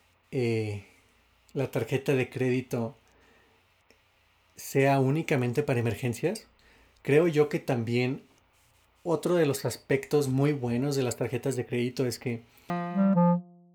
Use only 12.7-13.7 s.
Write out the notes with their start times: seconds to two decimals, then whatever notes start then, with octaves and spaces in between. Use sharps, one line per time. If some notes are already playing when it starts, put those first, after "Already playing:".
Already playing: F3
12.93 G3
13.15 F3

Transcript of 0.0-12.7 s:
eh, la tarjeta de crédito sea únicamente para emergencias. Creo yo que también otro de los aspectos muy buenos de las tarjetas de crédito es que